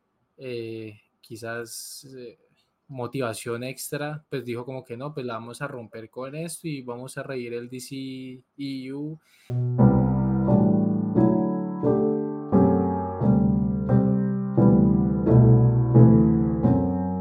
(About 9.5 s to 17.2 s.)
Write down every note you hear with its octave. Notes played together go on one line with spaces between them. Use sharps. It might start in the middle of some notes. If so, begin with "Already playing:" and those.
Already playing: B2
C2 C3 G3 B3
A2 E3 G3 D4 F#4
D3 F#3 A3 E4
D3 A3 D4 G4
F#2 F#3 A3 C4 G4
D2 C3 G3
C3 G3 C4 G4
D2 C3 E3 G3 B3
C2 B2 A3 E4
D2 C3 E3 A3
F#2 F#3 C4